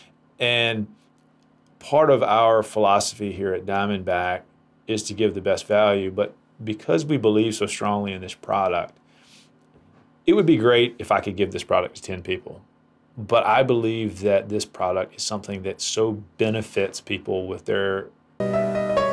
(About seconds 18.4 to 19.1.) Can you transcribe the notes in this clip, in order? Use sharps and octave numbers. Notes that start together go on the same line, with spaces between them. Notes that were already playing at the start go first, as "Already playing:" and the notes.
Already playing: B2 G3 B3 D#5
E5
D#5
D#5
C#5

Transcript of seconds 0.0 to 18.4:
And part of our philosophy here at Diamondback is to give the best value, but because we believe so strongly in this product, it would be great if I could give this product to 10 people. But I believe that this product is something that so benefits people with their